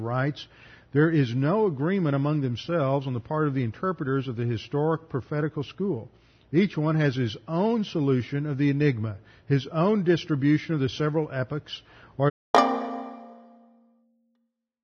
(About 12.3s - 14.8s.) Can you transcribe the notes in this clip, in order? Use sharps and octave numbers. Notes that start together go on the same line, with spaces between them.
A#3 C4 D5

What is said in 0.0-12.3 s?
writes, there is no agreement among themselves on the part of the interpreters of the historic prophetical school. Each one has his own solution of the enigma, his own distribution of the several epochs, or